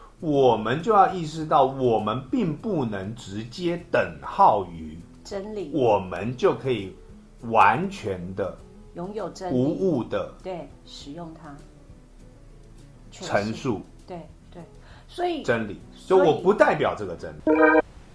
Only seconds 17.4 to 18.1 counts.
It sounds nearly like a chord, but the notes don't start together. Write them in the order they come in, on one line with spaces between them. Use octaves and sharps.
D#4 A#4 B4 G5 D#5